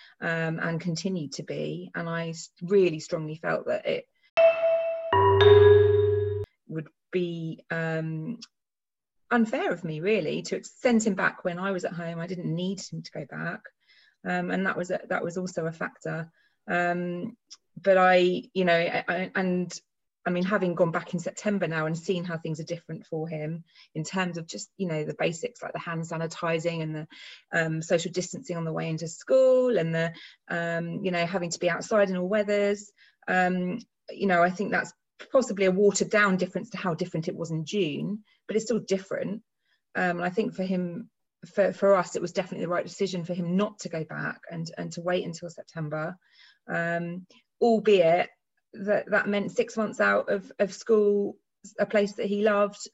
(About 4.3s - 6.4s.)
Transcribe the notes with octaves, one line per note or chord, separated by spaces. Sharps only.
E5
G2
G#4